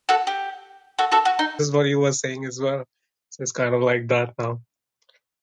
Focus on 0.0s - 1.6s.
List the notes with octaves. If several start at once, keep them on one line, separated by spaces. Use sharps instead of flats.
F#4 A4
G4
F#4 A4
F#4 A4
F#4
D#4